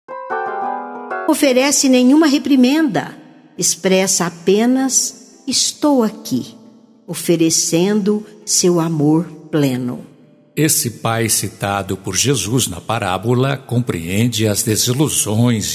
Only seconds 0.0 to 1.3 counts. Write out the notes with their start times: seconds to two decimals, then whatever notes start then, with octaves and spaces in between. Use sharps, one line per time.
0.08 C5 B5
0.30 F#4 A4 G5 D6
0.46 G#3 G4 F5 G5
0.61 B3 G#4 D5
0.95 A#4
1.10 F#4 C#5 E5 F5